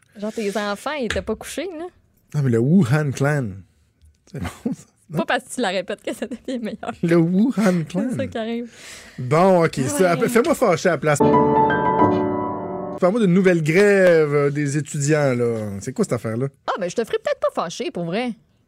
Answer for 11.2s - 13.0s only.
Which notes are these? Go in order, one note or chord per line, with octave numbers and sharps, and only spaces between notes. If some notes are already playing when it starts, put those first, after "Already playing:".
Already playing: F#1 E2 D3 A3 A5
B5
A5
G6
B5
A1 G2 F#3 B5